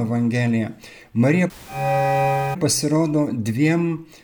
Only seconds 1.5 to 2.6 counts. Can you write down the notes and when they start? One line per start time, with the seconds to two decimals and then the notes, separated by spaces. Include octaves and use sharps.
1.69 C#3 G5 D#6